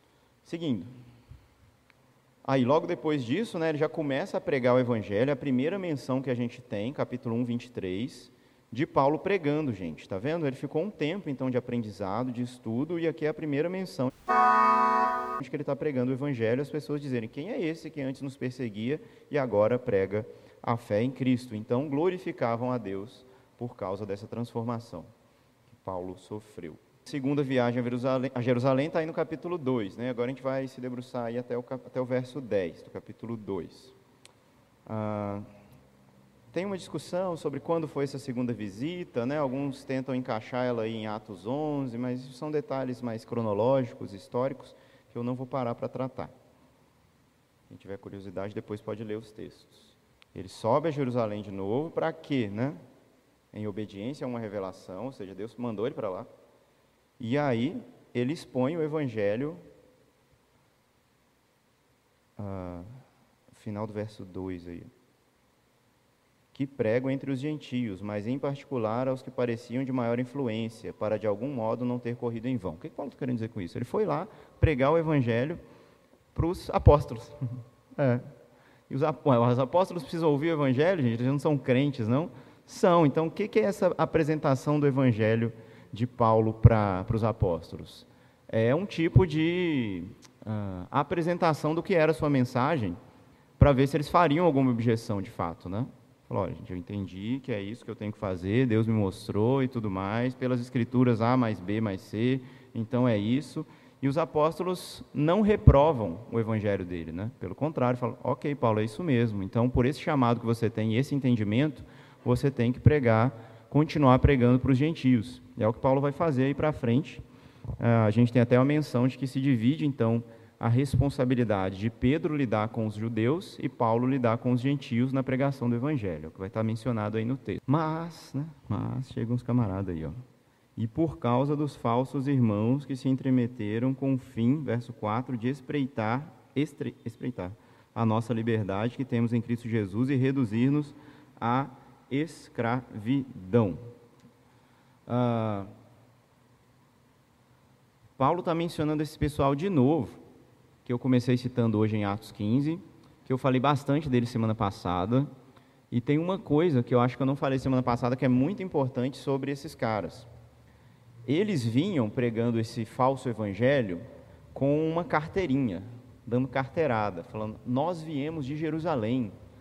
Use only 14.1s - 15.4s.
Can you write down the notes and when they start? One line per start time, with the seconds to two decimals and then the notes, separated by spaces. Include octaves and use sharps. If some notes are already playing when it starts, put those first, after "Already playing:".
14.28 A3 B3 F#4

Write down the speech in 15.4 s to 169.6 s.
de que ele está pregando o Evangelho, as pessoas dizerem: quem é esse que antes nos perseguia e agora prega a fé em Cristo? Então, glorificavam a Deus por causa dessa transformação que Paulo sofreu. Segunda viagem a Jerusalém está aí no capítulo 2, né? agora a gente vai se debruçar aí até o, até o verso 10 do capítulo 2. Ah, tem uma discussão sobre quando foi essa segunda visita, né? alguns tentam encaixar ela em Atos 11, mas são detalhes mais cronológicos, históricos, que eu não vou parar para tratar. Quem tiver curiosidade, depois pode ler os textos. Ele sobe a Jerusalém de novo, para quê? Né? Em obediência a uma revelação, ou seja, Deus mandou ele para lá. E aí, ele expõe o evangelho, ah, final do verso 2 aí que pregam entre os gentios, mas em particular aos que pareciam de maior influência, para de algum modo não ter corrido em vão. O que Paulo está querendo dizer com isso? Ele foi lá pregar o evangelho para os apóstolos. É. E os, os, apóstolos precisam ouvir o evangelho, gente, eles não são crentes, não? São. Então, o que é essa apresentação do evangelho de Paulo para os apóstolos? É um tipo de uh, apresentação do que era a sua mensagem, para ver se eles fariam alguma objeção de fato, né? Falou, gente, eu entendi que é isso que eu tenho que fazer, Deus me mostrou e tudo mais, pelas escrituras A mais B mais C, então é isso. E os apóstolos não reprovam o evangelho dele, né? Pelo contrário, falam, ok, Paulo, é isso mesmo. Então, por esse chamado que você tem, esse entendimento, você tem que pregar, continuar pregando para os gentios. É o que Paulo vai fazer aí para frente. Uh, a gente tem até uma menção de que se divide, então, a responsabilidade de Pedro lidar com os judeus e Paulo lidar com os gentios na pregação do evangelho, que vai estar mencionado aí no texto. Mas, né, mas chegam uns camaradas aí, ó. E por causa dos falsos irmãos que se entremeteram com o fim, verso 4, de espreitar, estre, espreitar a nossa liberdade que temos em Cristo Jesus e reduzir-nos à escravidão. Ah, Paulo está mencionando esse pessoal de novo, que eu comecei citando hoje em Atos 15, que eu falei bastante dele semana passada. E tem uma coisa que eu acho que eu não falei semana passada que é muito importante sobre esses caras. Eles vinham pregando esse falso evangelho com uma carteirinha, dando carteirada, falando: Nós viemos de Jerusalém,